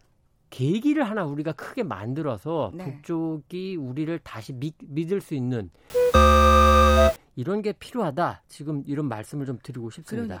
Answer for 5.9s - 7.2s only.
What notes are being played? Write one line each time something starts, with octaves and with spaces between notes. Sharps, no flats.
B4
D2 C5 D6 D#6
E5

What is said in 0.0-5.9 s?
계기를 하나 우리가 크게 만들어서 네. 북쪽이 우리를 다시 믿, 믿을 수 있는